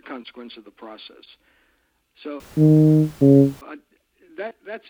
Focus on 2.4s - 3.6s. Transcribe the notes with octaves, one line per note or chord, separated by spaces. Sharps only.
D#3
C#3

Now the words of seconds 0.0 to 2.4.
consequence of the process. So